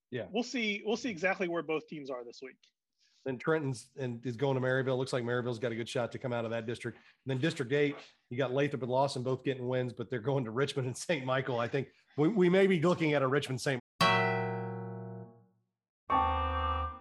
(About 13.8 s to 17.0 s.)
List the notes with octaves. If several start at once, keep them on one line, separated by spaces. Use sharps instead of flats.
A#2 F#3 E5 G5
D#2 D#3 B3 C4 G5 A5 C#6 D6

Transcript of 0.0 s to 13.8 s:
Yeah, we'll see. We'll see exactly where both teams are this week. Then Trenton's and is going to Maryville. Looks like Maryville's got a good shot to come out of that district. And then District Eight, you got Lathrop and Lawson both getting wins, but they're going to Richmond and St. Michael. I think we, we may be looking at a Richmond St.